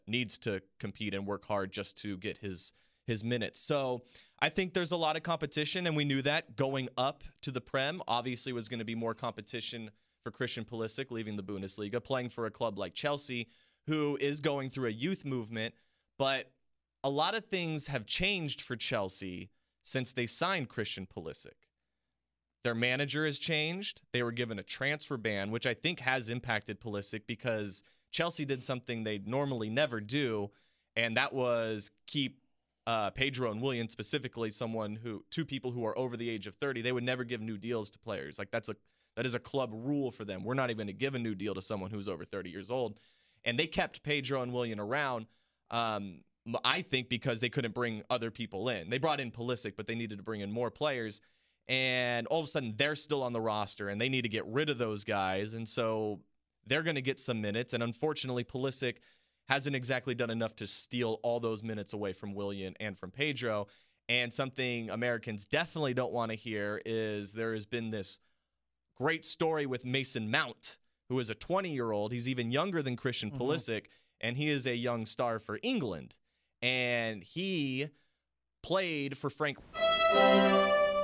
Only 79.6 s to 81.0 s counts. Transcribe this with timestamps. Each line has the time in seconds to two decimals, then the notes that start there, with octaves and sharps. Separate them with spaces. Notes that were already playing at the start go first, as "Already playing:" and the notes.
79.76 E5
80.11 G3 C4 E5
80.47 D5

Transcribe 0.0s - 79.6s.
needs to compete and work hard just to get his his minutes. So I think there's a lot of competition, and we knew that going up to the Prem. Obviously, was going to be more competition for Christian Pulisic leaving the Bundesliga, playing for a club like Chelsea, who is going through a youth movement. But a lot of things have changed for Chelsea since they signed Christian Pulisic. Their manager has changed. They were given a transfer ban, which I think has impacted Pulisic because Chelsea did something they normally never do, and that was keep uh, Pedro and Willian specifically, someone who two people who are over the age of 30. They would never give new deals to players. Like that's a that is a club rule for them. We're not even to give a new deal to someone who's over 30 years old, and they kept Pedro and Willian around. Um, I think because they couldn't bring other people in. They brought in Pulisic, but they needed to bring in more players. And all of a sudden, they're still on the roster, and they need to get rid of those guys. And so they're going to get some minutes. And unfortunately, Pulisic hasn't exactly done enough to steal all those minutes away from Willian and from Pedro. And something Americans definitely don't want to hear is there has been this great story with Mason Mount, who is a 20 year old. He's even younger than Christian Pulisic, and he is a young star for England. And he played for Frank